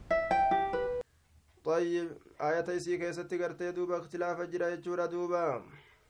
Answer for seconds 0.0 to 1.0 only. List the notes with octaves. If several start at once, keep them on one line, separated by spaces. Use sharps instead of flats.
E5
G5
G4
B4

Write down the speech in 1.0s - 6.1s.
طيب آية إسي كيست قرتي دوبا اختلاف جرا يجورا دوبا.